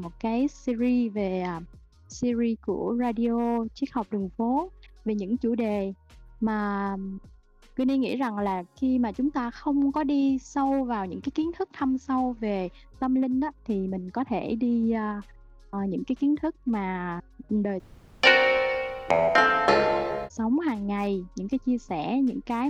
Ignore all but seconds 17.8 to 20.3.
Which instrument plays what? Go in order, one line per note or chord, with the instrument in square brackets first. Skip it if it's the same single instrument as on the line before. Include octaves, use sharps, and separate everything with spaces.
[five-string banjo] C4 C5 [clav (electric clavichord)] F#4 A#4 D5
[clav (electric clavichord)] E2
[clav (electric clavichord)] C4 [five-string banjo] A4 F5
[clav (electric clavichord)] C#2 [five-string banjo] G#3 F4 A4